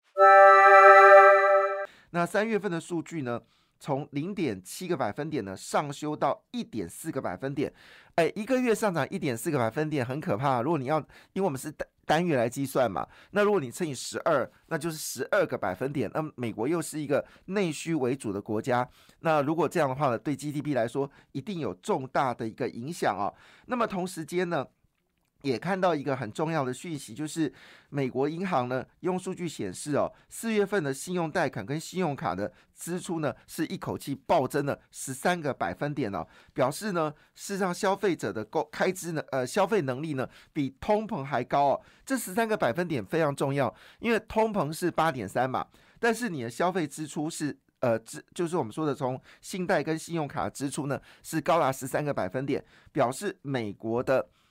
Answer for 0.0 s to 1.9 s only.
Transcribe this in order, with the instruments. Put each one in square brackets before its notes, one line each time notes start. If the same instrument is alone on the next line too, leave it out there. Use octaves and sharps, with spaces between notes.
[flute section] G4 D5 E6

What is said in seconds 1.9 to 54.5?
那三月份的数据呢？从零点七个百分点呢上修到一点四个百分点，哎，一个月上涨一点四个百分点很可怕。如果你要，因为我们是单单月来计算嘛，那如果你乘以十二，那就是十二个百分点。那美国又是一个内需为主的国家，那如果这样的话呢，对 GDP 来说一定有重大的一个影响啊。那么同时间呢？也看到一个很重要的讯息，就是美国银行呢用数据显示哦，四月份的信用贷款跟信用卡的支出呢是一口气暴增了十三个百分点哦，表示呢事实上消费者的购开支呢呃消费能力呢比通膨还高哦，这十三个百分点非常重要，因为通膨是八点三嘛，但是你的消费支出是呃支就是我们说的从信贷跟信用卡支出呢是高达十三个百分点，表示美国的。